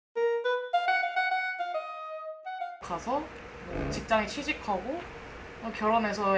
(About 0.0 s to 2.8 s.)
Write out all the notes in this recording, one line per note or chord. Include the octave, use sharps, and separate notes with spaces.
A#4
B4
F5
F#5
F5
F#5
F#5
F5
D#5
F#5
F5